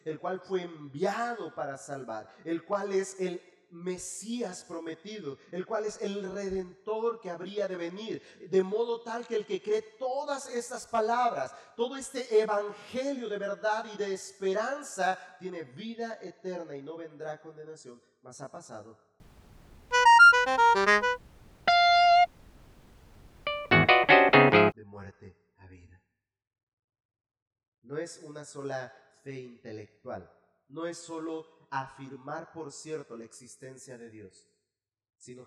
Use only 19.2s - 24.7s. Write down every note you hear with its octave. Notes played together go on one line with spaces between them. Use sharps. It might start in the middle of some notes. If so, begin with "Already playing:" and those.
B4
A#5
F6
B4
C4
A#4
G3
G#3
B4
F5
D5
G#1 E2 F#4 F#5
F4 F#4 B4 D5 D#5
C#4 D4 F#4 G4 C5 D#5
C#3 B3 C4 D#4 G#4 E5
G#2 F3 G#4 E5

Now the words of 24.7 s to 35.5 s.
de muerte a vida. No es una sola fe intelectual, no es solo afirmar por cierto la existencia de Dios, sino